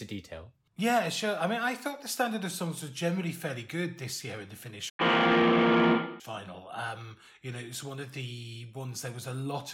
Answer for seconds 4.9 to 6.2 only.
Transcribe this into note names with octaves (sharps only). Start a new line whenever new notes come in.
E3 F3 A#3 C4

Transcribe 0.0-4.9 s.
detail. Yeah, sure. I mean, I thought the standard of songs was generally fairly good this year in the Finnish